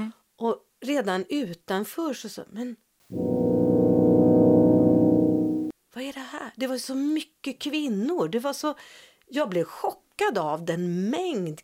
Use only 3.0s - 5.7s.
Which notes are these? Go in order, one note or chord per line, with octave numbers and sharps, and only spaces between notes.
A#1 F#2 A2 D#3 B3 D#4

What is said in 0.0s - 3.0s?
Och redan utanför så sa men